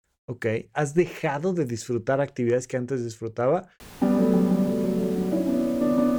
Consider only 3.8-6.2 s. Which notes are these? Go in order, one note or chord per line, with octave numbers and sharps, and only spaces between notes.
G3 B3
F#3 A3
G3
G3
F#3 A3
F#3 A3
F#3 A3
D4 F#4
C#4 E4
B3 D4
B3 D4
B3 D4